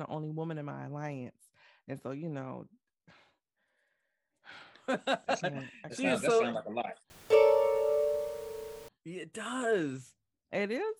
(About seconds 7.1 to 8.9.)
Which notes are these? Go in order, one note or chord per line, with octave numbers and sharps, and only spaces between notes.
A4 A#4 C#5 D5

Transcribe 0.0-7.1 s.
the only woman in my alliance, and so you know, That I sounds, can't- that She is sounds so- like a lot.